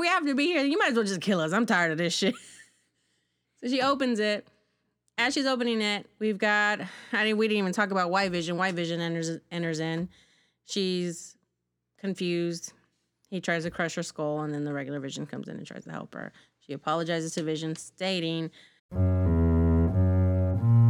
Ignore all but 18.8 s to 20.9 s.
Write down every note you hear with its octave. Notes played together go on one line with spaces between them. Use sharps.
F#2
E2
F#2
A#2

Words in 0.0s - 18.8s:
If we have to be here, you might as well just kill us. I'm tired of this shit. so she opens it. As she's opening it, we've got. I mean, we didn't even talk about White Vision. White Vision enters enters in. She's confused. He tries to crush her skull, and then the regular Vision comes in and tries to help her. She apologizes to Vision, stating,